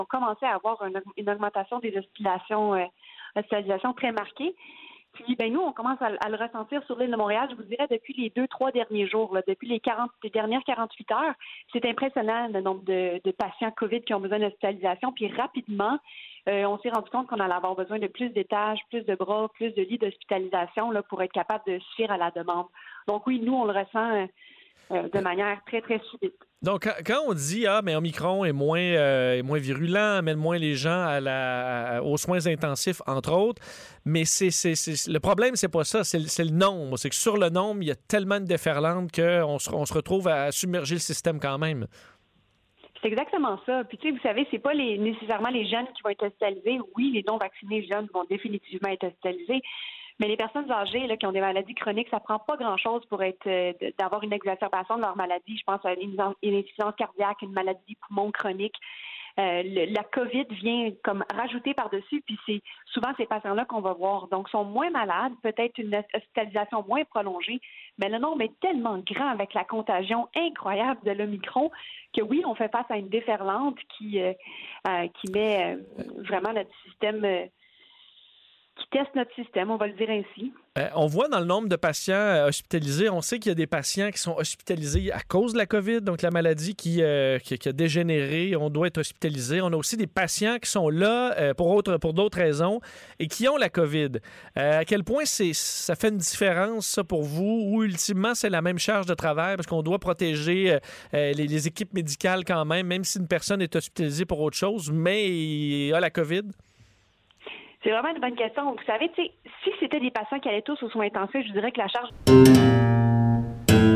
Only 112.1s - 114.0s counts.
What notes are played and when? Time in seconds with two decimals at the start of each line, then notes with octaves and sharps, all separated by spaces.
112.27 C3
112.45 C3
112.55 A#2
113.69 A2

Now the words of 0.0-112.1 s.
commencé à avoir une, une augmentation des hospitalisations, euh, hospitalisations très marquée. Puis, ben nous, on commence à, à le ressentir sur l'île de Montréal. Je vous dirais depuis les deux, trois derniers jours, là, depuis les 40, les dernières 48 heures, c'est impressionnant le nombre de, de patients COVID qui ont besoin d'hospitalisation. Puis rapidement, euh, on s'est rendu compte qu'on allait avoir besoin de plus d'étages, plus de bras, plus de lits d'hospitalisation pour être capable de suffire à la demande. Donc oui, nous, on le ressent euh, euh, de manière très, très subite. Donc, quand on dit ah, mais Omicron est moins, est moins virulent, amène moins les gens aux soins intensifs, entre autres, mais c'est, le problème, c'est pas ça, c'est, le nombre. C'est que sur le nombre, il y a tellement de déferlantes qu'on se, on se retrouve à submerger le système quand même. C'est exactement ça. Puis tu sais, vous savez, c'est pas les, nécessairement les jeunes qui vont être hospitalisés. Oui, les non vaccinés jeunes vont définitivement être hospitalisés, mais les personnes âgées là, qui ont des maladies chroniques, ça prend pas grand-chose pour être euh, d'avoir une exacerbation de leur maladie. Je pense à une, insuffisance cardiaque, une maladie des poumons chronique. Euh, la COVID vient comme rajouter par-dessus, puis c'est souvent ces patients-là qu'on va voir. Donc, sont moins malades, peut-être une hospitalisation moins prolongée, mais le nombre est tellement grand avec la contagion incroyable de l'Omicron que oui, on fait face à une déferlante qui, euh, qui met vraiment notre système qui testent notre système, on va le dire ainsi. Euh, on voit dans le nombre de patients euh, hospitalisés, on sait qu'il y a des patients qui sont hospitalisés à cause de la COVID, donc la maladie qui, euh, a dégénéré, on doit être hospitalisé. On a aussi des patients qui sont là pour, autre, pour d'autres raisons et qui ont la COVID. à quel point ça fait une différence ça, pour vous ou ultimement c'est la même charge de travail parce qu'on doit protéger les, les, équipes médicales quand même, même si une personne est hospitalisée pour autre chose, mais a la COVID? C'est vraiment une bonne question. Vous savez, si c'était des patients qui allaient tous aux soins intensifs, je dirais que la charge